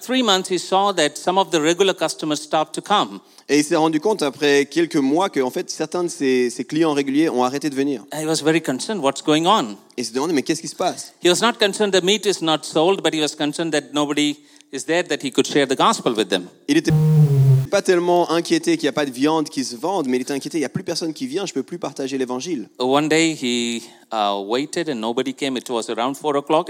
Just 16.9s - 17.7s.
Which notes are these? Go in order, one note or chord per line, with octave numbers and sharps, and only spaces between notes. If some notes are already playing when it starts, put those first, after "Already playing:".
Already playing: D#3
D3
C#3
C3
C#3
C3